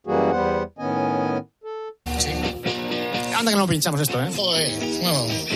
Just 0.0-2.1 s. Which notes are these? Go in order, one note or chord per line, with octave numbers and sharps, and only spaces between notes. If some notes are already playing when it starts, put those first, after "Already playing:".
F#2 E3 G3 A#3 F#4 G#4
E2 G3 B3 C5 F#5
A2 D#3 B3 C#4 D#5 G#5
A4